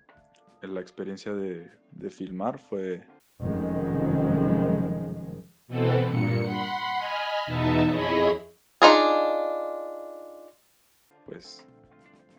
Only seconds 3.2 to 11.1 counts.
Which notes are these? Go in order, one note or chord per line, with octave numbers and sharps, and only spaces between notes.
F1 F#2 D#3 F3 G#3
B2 E3 B3 C4 A4
G2 A#2 C#7
F#5 B5 C6
D#5 G#5 B5 F6
E2 B2 B3 D#4 E5 A5
F2 E4 G#4 C#5 D#5 B5
D4 D#4 F4 G#4